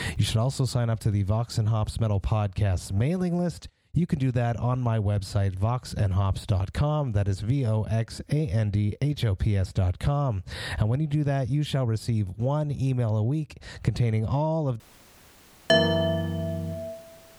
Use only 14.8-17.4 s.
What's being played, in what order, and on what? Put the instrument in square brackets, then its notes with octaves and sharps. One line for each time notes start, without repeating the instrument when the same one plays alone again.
[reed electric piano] F#2 E3 A#3 [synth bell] E5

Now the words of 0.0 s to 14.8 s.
You should also sign up to the Vox and Hops Metal Podcast mailing list. You can do that on my website, voxandhops.com. That is V O X A N D H O P S.com. And when you do that, you shall receive one email a week containing all of